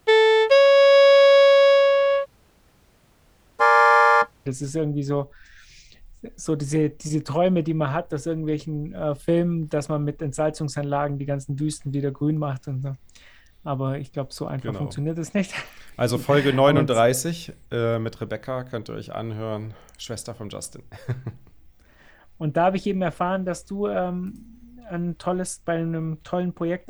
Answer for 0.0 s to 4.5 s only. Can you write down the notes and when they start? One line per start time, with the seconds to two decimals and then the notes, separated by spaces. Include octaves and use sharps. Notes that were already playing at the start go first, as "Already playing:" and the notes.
0.08 A4
0.51 C#5
3.60 A#4 D5 G#5 C6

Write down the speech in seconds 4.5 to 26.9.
Das ist irgendwie so, so diese, diese Träume, die man hat aus irgendwelchen äh, Filmen, dass man mit Entsalzungsanlagen die ganzen Wüsten wieder grün macht und so. Aber ich glaube, so einfach genau. funktioniert es nicht. Also Folge 39 äh, mit Rebecca könnt ihr euch anhören, Schwester von Justin. Und da habe ich eben erfahren, dass du ähm, ein tolles, bei einem tollen Projekt